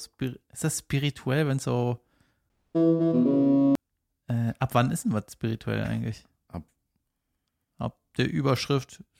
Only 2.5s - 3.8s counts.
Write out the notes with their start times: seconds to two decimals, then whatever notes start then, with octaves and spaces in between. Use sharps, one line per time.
2.75 E3
3.00 E3
3.13 B2
3.25 C#3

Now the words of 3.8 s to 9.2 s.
äh, ab wann ist denn was spirituell eigentlich? Ab- Ab der Überschrift